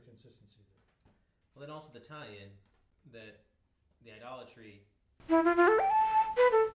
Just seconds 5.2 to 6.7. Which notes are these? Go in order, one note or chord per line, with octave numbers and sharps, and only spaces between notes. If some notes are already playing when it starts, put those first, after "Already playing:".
E4
F4
F4
A4
G5
A5
B4
A4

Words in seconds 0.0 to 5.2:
a consistency there? Well, then also the tie-in that the idolatry